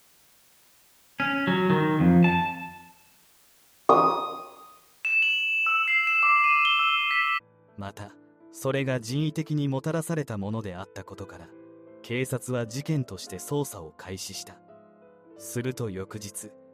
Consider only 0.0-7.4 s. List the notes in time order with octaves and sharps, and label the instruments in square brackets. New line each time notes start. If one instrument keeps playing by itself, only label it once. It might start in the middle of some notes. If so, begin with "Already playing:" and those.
[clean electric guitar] C#4
F#3
D#3
F2
A5
[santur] D#6
[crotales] E7
F#7
E6
C7
E7
D6
D#7
G7
E6
B6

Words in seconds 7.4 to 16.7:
またそれが人為的にもたらされたものであったことから警察は事件として捜査を開始した。すると翌日